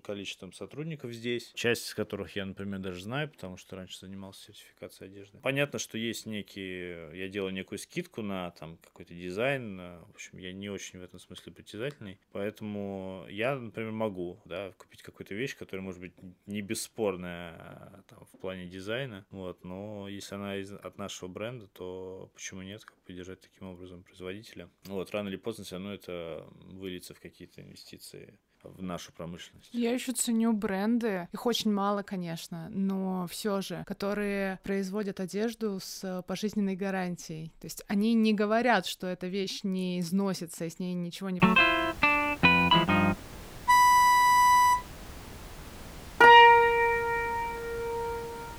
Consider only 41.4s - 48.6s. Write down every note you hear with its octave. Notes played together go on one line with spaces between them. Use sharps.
F#3 A3
E4 F4 C5
D4
F2 B4
E3 F3 G#3 E4 B5
G2 F3 D#4
B5
A#4 A#5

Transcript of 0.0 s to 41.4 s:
количеством сотрудников здесь, часть из которых я, например, даже знаю, потому что раньше занимался сертификацией одежды. Понятно, что есть некие, я делаю некую скидку на там какой-то дизайн, в общем, я не очень в этом смысле притязательный, поэтому я, например, могу, да, купить какую-то вещь, которая, может быть, не бесспорно бесспорная э, там, в плане дизайна, вот, но если она из, от нашего бренда, то почему нет, как поддержать таким образом производителя. Вот, рано или поздно все равно это выльется в какие-то инвестиции в нашу промышленность. Я еще ценю бренды, их очень мало, конечно, но все же, которые производят одежду с пожизненной гарантией. То есть они не говорят, что эта вещь не износится и с ней ничего не